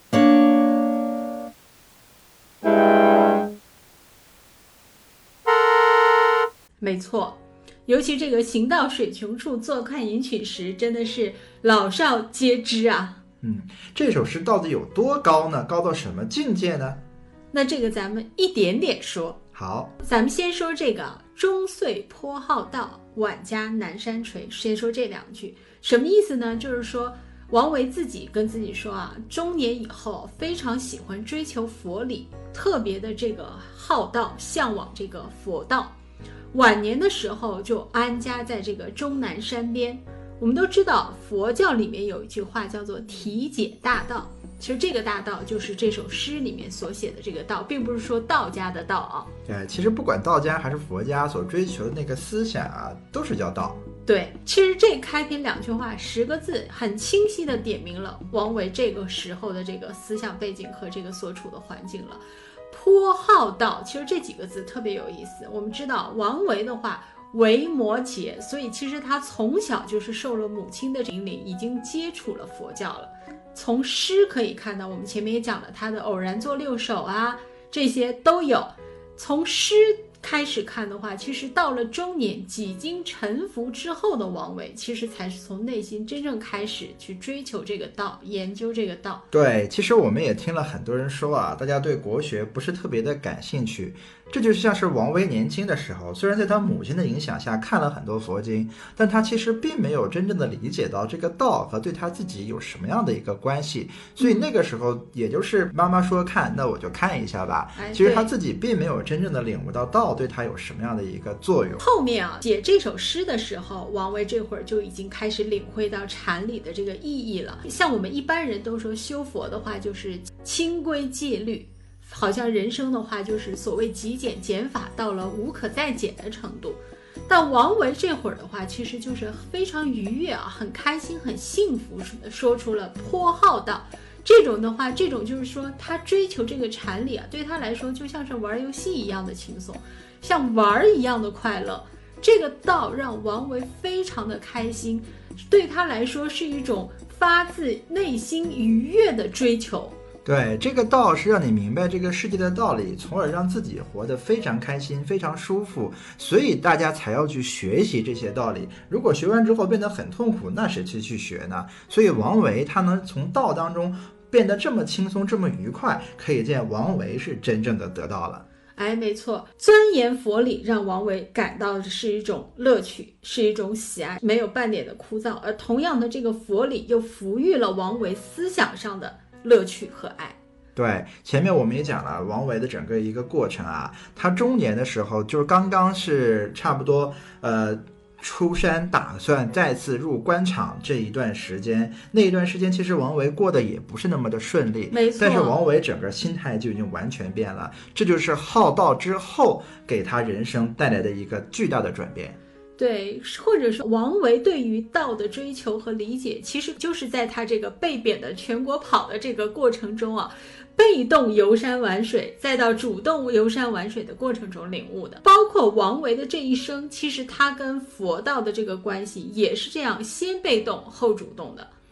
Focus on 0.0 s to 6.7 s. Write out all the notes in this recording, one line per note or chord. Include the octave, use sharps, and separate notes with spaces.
A#3 D4 C#5
G2 G#3 E4 G5
A4 A#4 F#5 A#5 C6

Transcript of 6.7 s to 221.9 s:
没错，尤其这个“行到水穷处，坐看云起时”，真的是老少皆知啊。嗯，这首诗到底有多高呢？高到什么境界呢？那这个咱们一点点说。好，咱们先说这个“中岁颇好道，晚家南山陲”。先说这两句，什么意思呢？就是说王维自己跟自己说啊，中年以后非常喜欢追求佛理，特别的这个好道，向往这个佛道。晚年的时候就安家在这个终南山边。我们都知道佛教里面有一句话叫做“体解大道”，其实这个大道就是这首诗里面所写的这个道，并不是说道家的道啊。对，其实不管道家还是佛家所追求的那个思想啊，都是叫道。对，其实这开篇两句话十个字，很清晰的点明了王维这个时候的这个思想背景和这个所处的环境了。颇好道，其实这几个字特别有意思。我们知道王维的话为摩诘，所以其实他从小就是受了母亲的引领，已经接触了佛教了。从诗可以看到，我们前面也讲了他的《偶然作六首》啊，这些都有。从诗开始看的话，其实到了中年几经沉浮之后的王维，其实才是从内心真正开始去追求这个道，研究这个道。对，其实我们也听了很多人说啊，大家对国学不是特别的感兴趣。这就像是王维年轻的时候，虽然在他母亲的影响下看了很多佛经，但他其实并没有真正的理解到这个道和对他自己有什么样的一个关系。所以那个时候，也就是妈妈说看，那我就看一下吧。哎其实他自己并没有真正的领悟到道对他有什么样的一个作用。后面啊，写这首诗的时候，王维这会儿就已经开始领会到禅理的这个意义了。像我们一般人都说修佛的话，就是清规戒律，好像人生的话就是所谓极简减法，到了无可再减的程度。但王维这会儿的话，其实就是非常愉悦啊，很开心，很幸福，说出了颇好道。这种的话，这种就是说，他追求这个禅理啊，对他来说就像是玩游戏一样的轻松，像玩儿一样的快乐。这个道让王维非常的开心，对他来说是一种发自内心愉悦的追求。对，这个道是让你明白这个世界的道理，从而让自己活得非常开心、非常舒服，所以大家才要去学习这些道理。如果学完之后变得很痛苦，那谁去去学呢？所以王维他能从道当中变得这么轻松、这么愉快，可以见王维是真正的得到了。哎，没错，钻研佛理让王维感到的是一种乐趣，是一种喜爱，没有半点的枯燥。而同样的，这个佛理又抚育了王维思想上的乐趣和爱。对，前面我们也讲了王维的整个一个过程啊，他中年的时候就是刚刚是差不多呃。出山打算再次入官场这一段时间，那一段时间其实王维过得也不是那么的顺利，没错。但是王维整个心态就已经完全变了，这就是好道之后给他人生带来的一个巨大的转变。对，或者说王维对于道的追求和理解，其实就是在他这个被贬的全国跑的这个过程中啊。被动游山玩水，再到主动游山玩水的过程中领悟的，包括王维的这一生，其实他跟佛道的这个关系也是这样，先被动后主动的，